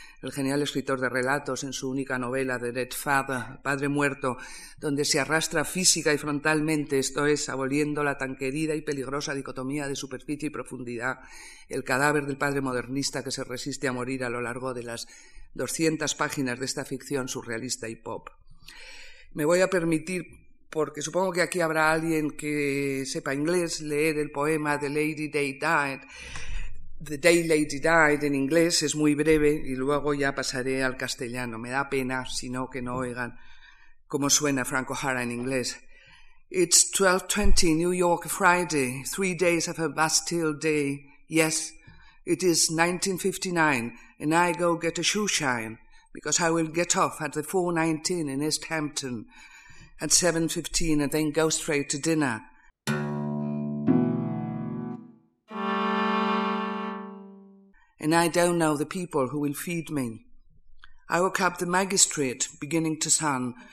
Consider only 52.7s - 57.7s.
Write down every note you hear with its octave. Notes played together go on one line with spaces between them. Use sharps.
D2
B2 E3
G3 A3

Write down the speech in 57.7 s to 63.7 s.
And I don't know the people who will feed me. I woke up the magistrate, beginning to sun,